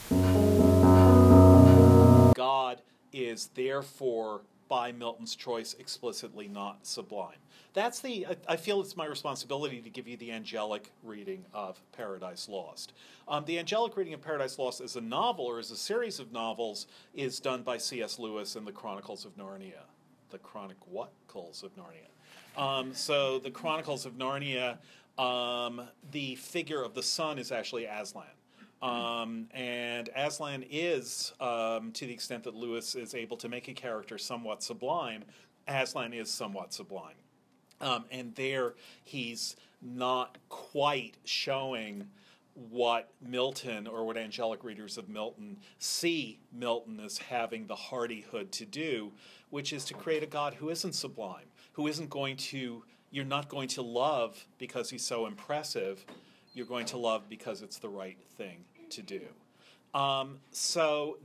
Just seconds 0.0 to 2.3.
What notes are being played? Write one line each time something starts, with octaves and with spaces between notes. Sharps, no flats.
F#2
G#3
F#2
F#2
B3
F#2
B2
A#3
B2